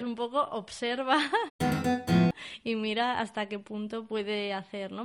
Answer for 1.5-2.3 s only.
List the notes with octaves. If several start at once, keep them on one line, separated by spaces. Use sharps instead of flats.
D#2 D#3 G#3 B3
C4
B3
A2 F3 G#3 B3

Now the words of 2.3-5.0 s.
y mira hasta qué punto puede hacer, ¿no?